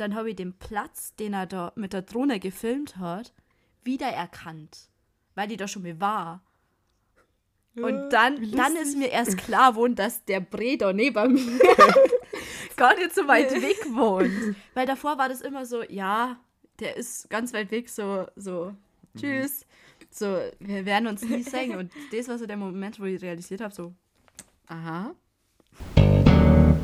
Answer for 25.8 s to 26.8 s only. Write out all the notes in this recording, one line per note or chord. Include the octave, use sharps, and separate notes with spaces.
G1
D#1 D#2 D3 F#3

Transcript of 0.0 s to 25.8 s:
dann habe ich den Platz, den er da mit der Drohne gefilmt hat, wiedererkannt, weil ich da schon mal war. Und dann, wie dann lustig. ist mir erst klar geworden, dass der Bre da neben mir gar nicht so weit weg wohnt. Weil davor war das immer so, ja, der ist ganz weit weg, so, so, tschüss. So, wir werden uns nie sehen. Und das war so der Moment, wo ich realisiert habe, so, aha,